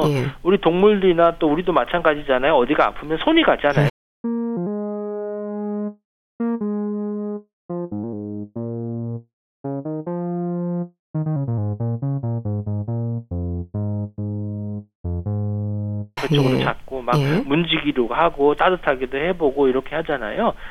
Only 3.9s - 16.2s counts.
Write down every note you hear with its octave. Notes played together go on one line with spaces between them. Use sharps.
A#3
F3
G#3
A#3
G#3
F3
G#2
A#2
G#2
A#2
C#3
D#3
F3
D#3
D#3
C#3
A#2
G#2
A#2
C#3
A#2
G#2
G#2
A#2
F2
G#2
G#2
F2
G#2